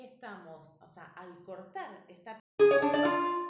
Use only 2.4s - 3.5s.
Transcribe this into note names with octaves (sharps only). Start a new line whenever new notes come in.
G#4
C#5
D4
D5
F4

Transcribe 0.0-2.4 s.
estamos, o sea, al cortar esta